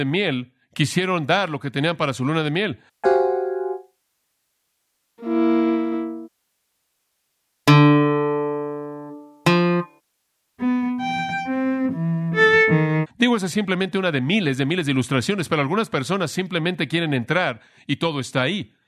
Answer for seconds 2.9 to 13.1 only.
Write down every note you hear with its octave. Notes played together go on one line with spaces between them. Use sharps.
F#4 G4 C5 F5 F#5 G#5
A#3 E4
D3
F3
B3
G5
C4
E3
A4
D#3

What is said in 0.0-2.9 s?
miel, quisieron dar lo que tenían para su luna de miel.